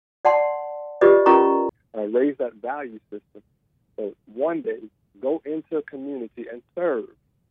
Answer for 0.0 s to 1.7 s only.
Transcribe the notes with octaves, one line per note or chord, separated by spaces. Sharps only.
D5 F#5 A5 C6
F4 G4 B4 D5 D#5
C#4 F4 A#4 D#5 A#5 C#6